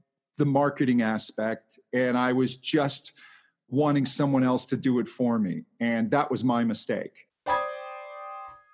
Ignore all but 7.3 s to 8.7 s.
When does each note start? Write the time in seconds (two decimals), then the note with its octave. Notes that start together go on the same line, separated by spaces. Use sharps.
7.46 C5 D5 G5 B5 D#6 G#6